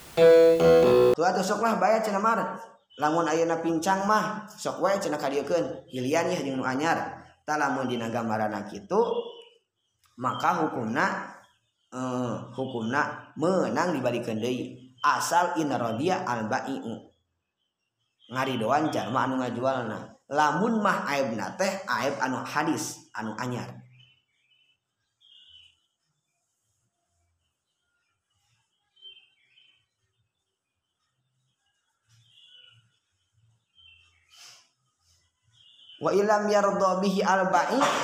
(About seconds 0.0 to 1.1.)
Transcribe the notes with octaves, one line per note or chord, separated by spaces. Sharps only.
E3
E2
B1